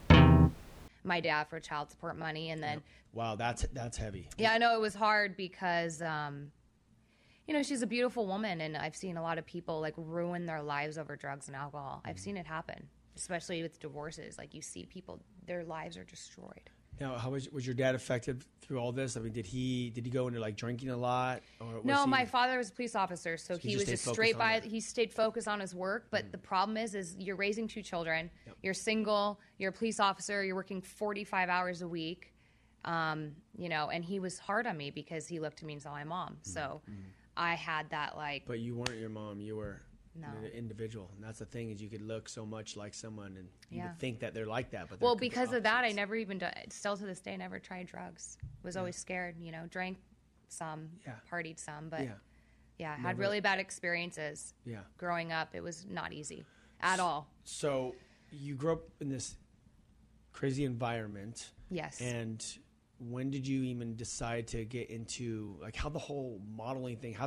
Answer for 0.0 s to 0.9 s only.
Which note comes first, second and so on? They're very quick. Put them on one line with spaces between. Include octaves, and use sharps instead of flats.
E2 D#3 C3